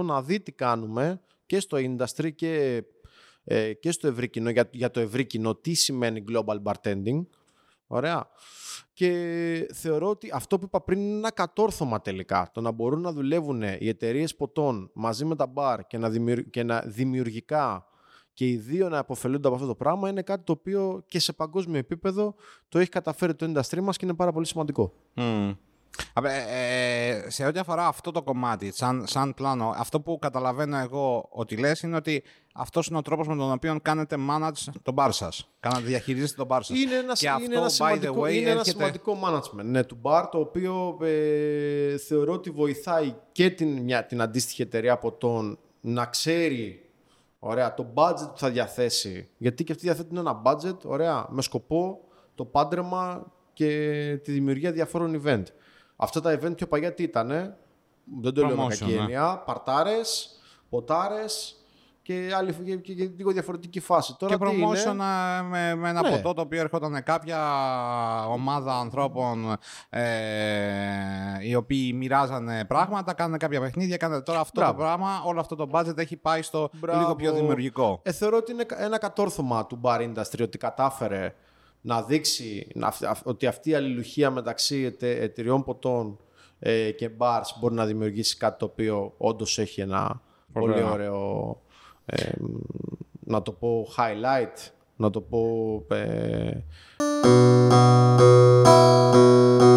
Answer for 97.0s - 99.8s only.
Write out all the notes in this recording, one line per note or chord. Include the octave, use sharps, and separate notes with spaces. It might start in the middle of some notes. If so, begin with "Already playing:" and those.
Already playing: D4
B2
B2
B2
B2 E4
B2
B2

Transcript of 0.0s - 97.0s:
να δει τι κάνουμε και στο industry και, ε, και στο ευρύ κοινό, για, για το ευρύ κοινό τι σημαίνει global bartending. Ωραία. Και θεωρώ ότι αυτό που είπα πριν είναι ένα κατόρθωμα τελικά. Το να μπορούν να δουλεύουν οι εταιρείες ποτών μαζί με τα μπαρ και να, και να δημιουργικά και οι δύο να αποφελούνται από αυτό το πράγμα είναι κάτι το οποίο και σε παγκόσμιο επίπεδο το έχει καταφέρει το industry μας και είναι πάρα πολύ σημαντικό. Mm. Ε, σε ό,τι αφορά αυτό το κομμάτι, σαν, σαν πλάνο, αυτό που καταλαβαίνω εγώ ότι λες είναι ότι αυτός είναι ο τρόπος με τον οποίο κάνετε manage τον bar σας. Κάνετε, διαχειρίζεστε τον bar σας. Είναι ένα, και αυτό, ένα, σημαντικό, way, είναι ένα σημαντικό management ναι, του bar, το οποίο ε, θεωρώ ότι βοηθάει και την, μια, την αντίστοιχη εταιρεία από τον να ξέρει Ωραία, το budget που θα διαθέσει. Γιατί και αυτοί διαθέτουν ένα budget, ωραία, με σκοπό το πάντρεμα και τη δημιουργία διαφόρων event. Αυτά τα event πιο παλιά τι ήτανε, δεν το λέω με κακή ναι. έννοια, παρτάρες, ποτάρες και και, άλλη, και, και, και λίγο διαφορετική φάση. Τώρα και τι είναι, promotion ε, με, με ένα Ναι. ποτό το οποίο έρχονταν κάποια ομάδα ανθρώπων ε, οι οποίοι μοιράζανε πράγματα, κάνανε κάποια παιχνίδια. Κάνανε... Τώρα αυτό Μπράβο. το πράγμα, όλο αυτό το budget έχει πάει στο Μπράβο. λίγο πιο δημιουργικό. Ε, θεωρώ ότι είναι ένα κατόρθωμα του bar industry ότι κατάφερε να δείξει να, αυ- αυ- ότι αυτή η αλληλουχία μεταξύ ετε, εταιριών ποτών ε, και bars μπορεί να δημιουργήσει κάτι το οποίο όντως έχει ένα πολύ Ωραία. ωραίο ε, να το πω highlight, να το πω ε,